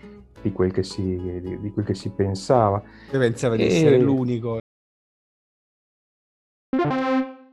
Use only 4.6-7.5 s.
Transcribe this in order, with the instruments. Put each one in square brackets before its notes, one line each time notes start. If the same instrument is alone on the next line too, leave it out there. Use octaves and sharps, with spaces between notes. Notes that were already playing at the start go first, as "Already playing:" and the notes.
[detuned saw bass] C4
F4
D3
C4